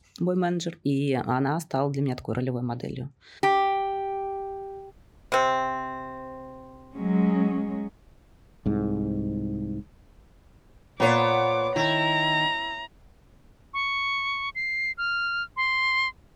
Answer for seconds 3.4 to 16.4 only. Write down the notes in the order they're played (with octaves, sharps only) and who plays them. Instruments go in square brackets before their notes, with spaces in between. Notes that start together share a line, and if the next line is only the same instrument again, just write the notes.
[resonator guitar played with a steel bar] G4
[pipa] C3 C4
[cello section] F#3 G#3 C#4
[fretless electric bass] C2 G#2
[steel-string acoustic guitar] A#2 C5 [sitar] B3 C#5 [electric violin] D6
[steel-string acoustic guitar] D#3 [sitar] E4 [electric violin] A#5
[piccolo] C#6
C7
F6
C6